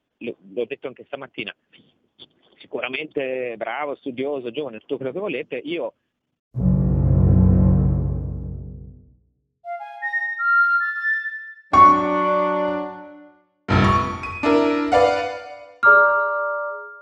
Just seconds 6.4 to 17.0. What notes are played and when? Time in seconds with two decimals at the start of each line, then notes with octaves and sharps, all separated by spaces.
6.56 F#1 B1 F#2
9.65 F5
9.79 G#5
10.02 A#6
10.16 A#6
10.39 F6
10.80 A6
11.73 F#3 D4 C#6
13.68 F1 A#1 G2
13.84 C#6
14.23 D#7
14.43 D4 E4 A#4
14.92 B4 D5 F5 F#5
15.83 G#4 D5 A#5 D6 F6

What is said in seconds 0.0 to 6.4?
l'ho detto anche stamattina, sicuramente bravo, studioso, giovane, tutto quello che volete, io